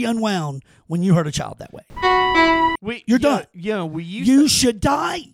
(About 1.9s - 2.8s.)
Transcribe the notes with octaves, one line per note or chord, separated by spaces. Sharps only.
F#4 B5
E4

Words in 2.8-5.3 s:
we, You're you know- done. You know, we used You to, should die.